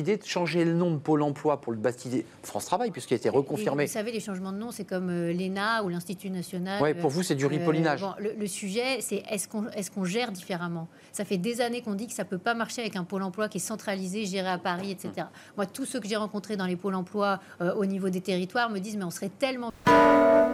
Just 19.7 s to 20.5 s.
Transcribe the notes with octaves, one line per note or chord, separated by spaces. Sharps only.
G#3 B3 D4 A#4 C#5 E5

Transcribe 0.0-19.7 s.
idée de changer le nom de Pôle emploi pour le baptiser France Travail, puisqu'il a été reconfirmé Vous savez, les changements de nom, c'est comme l'ENA ou l'Institut national. Oui, pour vous, c'est du ripollinage. le, le, sujet, c'est est-ce qu'on est qu'on gère différemment? Ça fait des années qu'on dit que ça ne peut pas marcher avec un pôle emploi qui est centralisé, géré à Paris, etc. Moi, tous ceux que j'ai rencontrés dans les pôles emploi euh, au niveau des territoires me disent mais on serait tellement